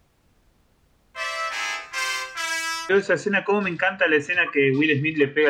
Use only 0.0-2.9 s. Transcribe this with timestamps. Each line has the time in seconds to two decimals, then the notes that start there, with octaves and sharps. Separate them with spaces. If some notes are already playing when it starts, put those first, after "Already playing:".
1.16 E4 C5 D5 E5
1.51 B3 C4 D#4 E4 G#4 A4
1.93 E4 F4 G4 C5
2.36 E4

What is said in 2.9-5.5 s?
veo esa escena, cómo me encanta la escena que Will Smith le pega